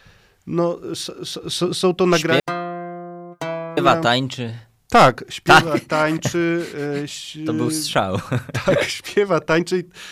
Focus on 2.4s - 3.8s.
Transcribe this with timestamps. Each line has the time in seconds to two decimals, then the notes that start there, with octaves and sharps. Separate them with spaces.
2.48 F3
3.41 E3